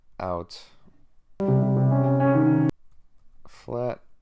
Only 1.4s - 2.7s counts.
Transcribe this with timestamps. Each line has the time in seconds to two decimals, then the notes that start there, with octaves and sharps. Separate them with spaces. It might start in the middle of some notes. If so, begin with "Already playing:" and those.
Already playing: G3
1.48 C3
1.63 C3
1.76 C3
1.91 C#4
2.05 C#4
2.20 C#4
2.35 D#3